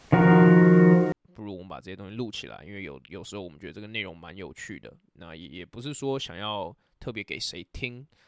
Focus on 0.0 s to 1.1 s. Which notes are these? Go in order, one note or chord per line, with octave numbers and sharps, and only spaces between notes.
D#3 F3 F#4 A#4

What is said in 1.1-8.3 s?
不如我们把这些东西录起来，因为有有时候我们觉得这个内容蛮有趣的。那也也不是说想要特别给谁听，